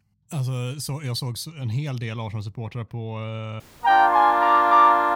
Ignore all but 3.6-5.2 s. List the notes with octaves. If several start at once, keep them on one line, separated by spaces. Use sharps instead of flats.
A#3 D4 F4 G5 A#5
G#5 C6
A#5 D6
A#5 D6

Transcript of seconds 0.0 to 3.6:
Alltså, så, jag såg en hel del Arsenal-supportrar på